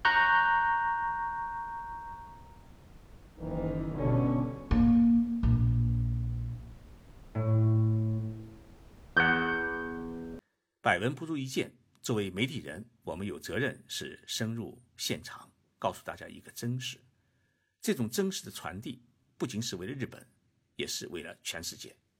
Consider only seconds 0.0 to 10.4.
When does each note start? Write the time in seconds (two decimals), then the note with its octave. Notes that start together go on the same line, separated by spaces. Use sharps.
0.05 A#5 C#6 F#6 G6
3.39 F#1 D#3 E3
3.93 G1 B2 D3 C#4
4.71 A#3
5.43 A#1
7.35 A2
9.17 E2 F#5 G6